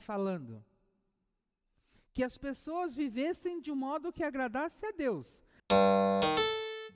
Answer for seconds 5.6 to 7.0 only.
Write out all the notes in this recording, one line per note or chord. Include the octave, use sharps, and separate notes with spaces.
G2
D#3
A4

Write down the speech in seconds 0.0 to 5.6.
falando? Que as pessoas vivessem de um modo que agradasse a Deus,